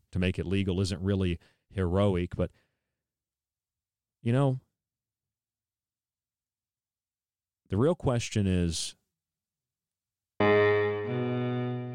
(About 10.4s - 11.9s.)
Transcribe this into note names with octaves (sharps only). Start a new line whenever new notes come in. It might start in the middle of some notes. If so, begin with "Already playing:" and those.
Already playing: G#2
B2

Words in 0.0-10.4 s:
to make it legal isn't really heroic, but you know, the real question is